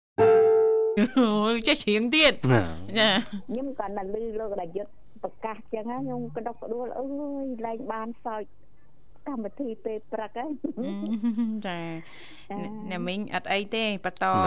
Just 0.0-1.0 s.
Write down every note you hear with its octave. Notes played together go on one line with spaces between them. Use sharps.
G4 A4 F5